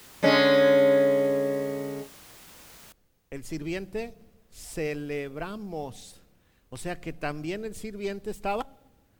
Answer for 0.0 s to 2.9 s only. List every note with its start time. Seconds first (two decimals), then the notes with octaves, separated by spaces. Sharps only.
0.23 D3 G#3 C#4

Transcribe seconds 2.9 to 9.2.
el sirviente? Celebramos. O sea que también el sirviente estaba